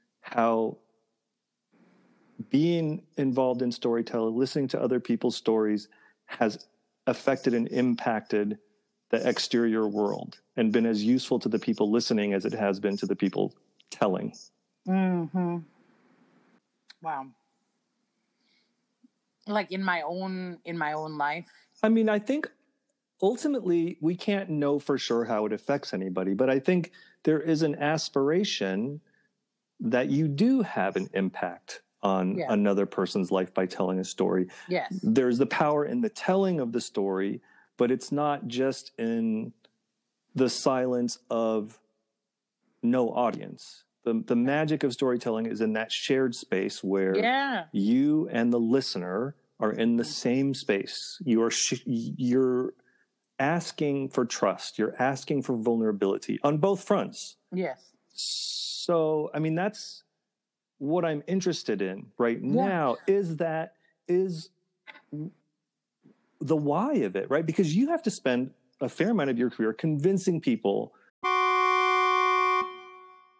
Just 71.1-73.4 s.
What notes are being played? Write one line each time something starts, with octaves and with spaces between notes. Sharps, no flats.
F#4 C6 D6